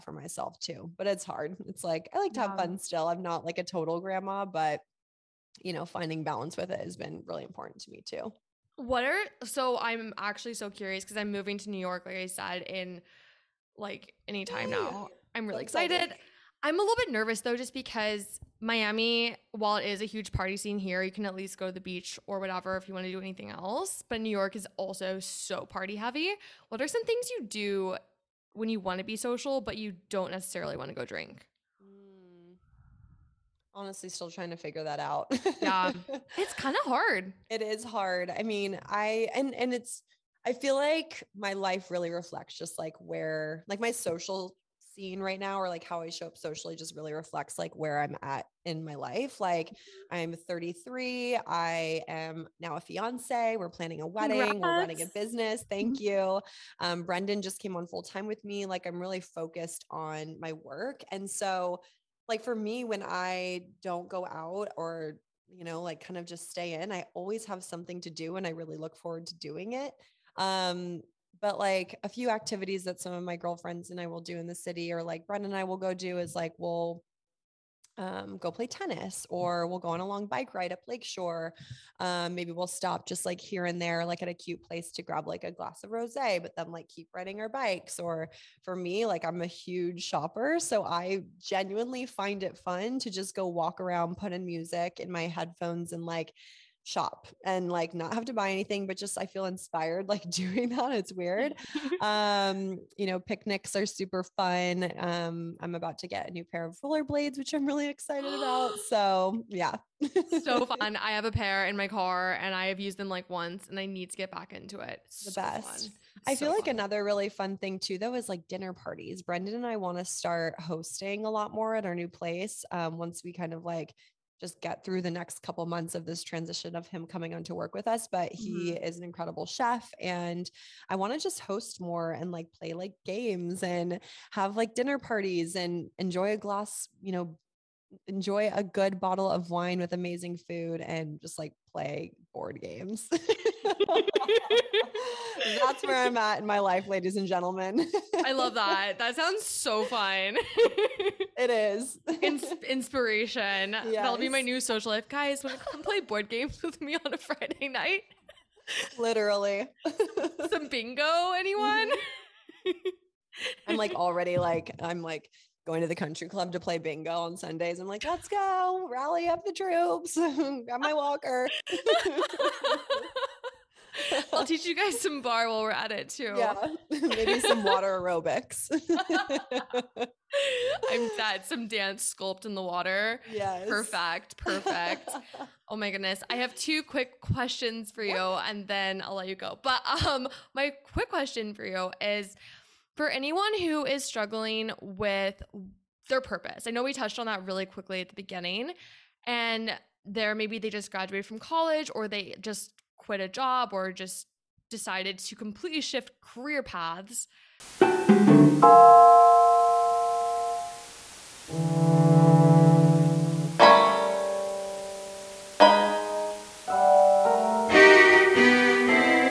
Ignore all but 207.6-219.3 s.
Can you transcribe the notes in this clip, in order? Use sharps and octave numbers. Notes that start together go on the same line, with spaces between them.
F#4 G5 A5
G#3 F#4 G4
D3 D#3 F#3 A3 C4
A#4 F5 G#5 C6 E6
D3 E3
G3 A3 C#4 A#4 B5
G#3 D#4 B5
G3 E5 F#5
A3 A#4 A#5
D#4 F#4 G4 G#5
B3 G4
B2 C4 E4 A4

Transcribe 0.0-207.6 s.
for myself too. But it's hard. It's like, I like to have fun still. I'm not like a total grandma, but you know, finding balance with it has been really important to me too. What are so I'm actually so curious because I'm moving to New York, like I said, in like any time now. I'm really excited. I'm a little bit nervous though, just because Miami, while it is a huge party scene here, you can at least go to the beach or whatever if you want to do anything else. But New York is also so party heavy. What are some things you do when you want to be social, but you don't necessarily want to go drink? Honestly still trying to figure that out. yeah. It's kind of hard. It is hard. I mean, I and and it's I feel like my life really reflects just like where like my social scene right now or like how I show up socially just really reflects like where I'm at in my life. Like mm-hmm. I'm 33, I am now a fiance, we're planning a wedding, Congrats. we're running a business. Thank you. Um, Brendan just came on full time with me. Like I'm really focused on my work. And so like for me, when I don't go out or, you know, like kind of just stay in, I always have something to do and I really look forward to doing it. Um, but like a few activities that some of my girlfriends and I will do in the city or like Brendan and I will go do is like we'll um, go play tennis or we'll go on a long bike ride up Lakeshore. Um, maybe we'll stop just like here and there, like at a cute place to grab like a glass of rose, but then like keep riding our bikes. Or for me, like I'm a huge shopper. So I genuinely find it fun to just go walk around, put in music in my headphones and like shop and like not have to buy anything but just i feel inspired like doing that it's weird. Um you know picnics are super fun. Um i'm about to get a new pair of rollerblades which i'm really excited about so yeah. So fun. I have a pair in my car and i have used them like once and i need to get back into it. It's the so best. i so feel like fun. another really fun thing too though is like dinner parties. Brendan and i want to start hosting a lot more at our new place um, once we kind of like just get through the next couple months of this transition of him coming on to work with us but he mm-hmm. is an incredible chef and i want to just host more and like play like games and have like dinner parties and enjoy a glass you know enjoy a good bottle of wine with amazing food and just like play board games That's where I'm at in my life, ladies and gentlemen. I love that. That sounds so fun. it is. Ins- inspiration. Yes. That'll be my new social life. Guys, want to come play board games with me on a Friday night? Literally. Some bingo, anyone? I'm like already like, I'm like, going to the country club to play bingo on Sundays. I'm like, let's go, rally up the troops, got my walker. I'll teach you guys some barre while we're at it too. Yeah, maybe some water aerobics. I'm that some dance sculpt in the water. Yes, perfect, perfect. oh my goodness, I have two quick questions for you, and then I'll let you go. But um, my quick question for you is for anyone who is struggling with their purpose. I know we touched on that really quickly at the beginning. And there maybe they just graduated from college or they just quit a job or just decided to completely shift career paths.